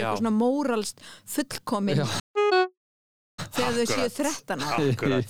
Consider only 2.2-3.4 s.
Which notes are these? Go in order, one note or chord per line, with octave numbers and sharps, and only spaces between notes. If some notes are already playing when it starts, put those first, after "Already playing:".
G#4
F#4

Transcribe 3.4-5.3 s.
þegar þau séu Akkurat. 13 ára Akkurat.